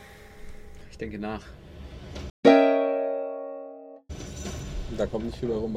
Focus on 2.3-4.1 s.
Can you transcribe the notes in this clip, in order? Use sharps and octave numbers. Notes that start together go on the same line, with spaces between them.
C#4 A#4 C#5 D#5 E5 G5